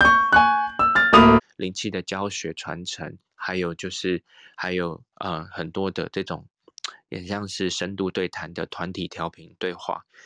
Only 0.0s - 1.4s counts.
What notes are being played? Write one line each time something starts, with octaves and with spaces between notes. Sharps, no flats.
C#6 G6
G#5 C#6 F#6
E6
F6 A6
D1 A3 A#3 B5 D#6 F7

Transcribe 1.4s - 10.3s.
灵气的教学传承。还有就是，还有呃很多的这种，也像是深度对谈的团体调频对话，